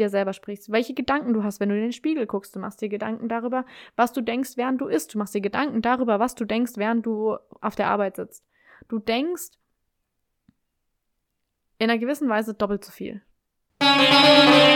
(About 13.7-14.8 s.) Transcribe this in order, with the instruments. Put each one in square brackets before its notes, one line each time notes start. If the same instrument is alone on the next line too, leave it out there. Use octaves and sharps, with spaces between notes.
[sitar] C#4
C4
C#4
D4
C#4
B3
C4